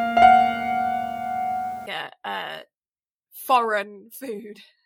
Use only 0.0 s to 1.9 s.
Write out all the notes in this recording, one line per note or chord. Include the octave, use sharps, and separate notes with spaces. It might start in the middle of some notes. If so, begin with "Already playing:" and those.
Already playing: A#3 F5
F5
F#5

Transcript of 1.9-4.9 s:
a, a foreign food.